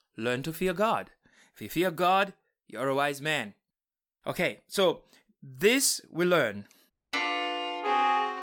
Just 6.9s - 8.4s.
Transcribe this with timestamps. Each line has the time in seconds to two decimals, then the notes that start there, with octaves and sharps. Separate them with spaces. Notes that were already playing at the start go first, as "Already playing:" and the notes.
7.13 D4 F4 A4 B4
7.84 C4 F#4 G#4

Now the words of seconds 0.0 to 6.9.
learn to fear God. If you fear God, you're a wise man. Okay, so this we learn.